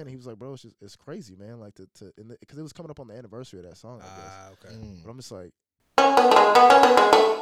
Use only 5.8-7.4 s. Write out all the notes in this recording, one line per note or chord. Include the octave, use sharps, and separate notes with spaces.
C#4
B3
A3
G#3
B3
C#4
B3
G#3
A3